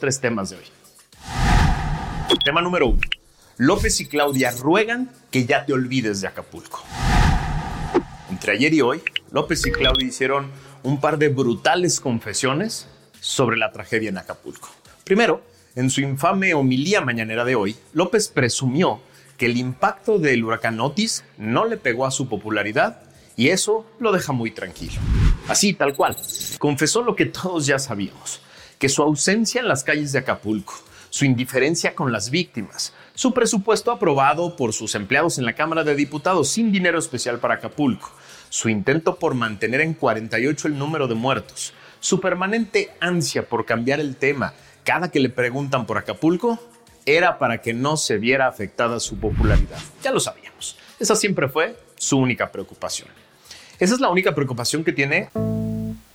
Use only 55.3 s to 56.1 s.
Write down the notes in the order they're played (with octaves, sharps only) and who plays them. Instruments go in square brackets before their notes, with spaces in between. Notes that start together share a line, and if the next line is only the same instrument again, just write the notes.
[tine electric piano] A1 A3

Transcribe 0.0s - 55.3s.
tres temas de hoy. Tema número uno. López y Claudia ruegan que ya te olvides de Acapulco. Entre ayer y hoy, López y Claudia hicieron un par de brutales confesiones sobre la tragedia en Acapulco. Primero, en su infame homilía mañanera de hoy, López presumió que el impacto del huracán Otis no le pegó a su popularidad y eso lo deja muy tranquilo. Así, tal cual, confesó lo que todos ya sabíamos, que su ausencia en las calles de Acapulco, su indiferencia con las víctimas, su presupuesto aprobado por sus empleados en la Cámara de Diputados sin dinero especial para Acapulco, su intento por mantener en 48 el número de muertos, su permanente ansia por cambiar el tema cada que le preguntan por Acapulco, era para que no se viera afectada su popularidad. Ya lo sabíamos. Esa siempre fue su única preocupación. Esa es la única preocupación que tiene